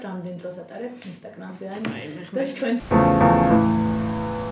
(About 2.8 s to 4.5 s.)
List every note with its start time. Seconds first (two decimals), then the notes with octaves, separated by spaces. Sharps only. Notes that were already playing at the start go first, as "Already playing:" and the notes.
2.91 E2 C#3 F3 A3
3.20 E2 C#3 F3 A3
3.50 A2 E3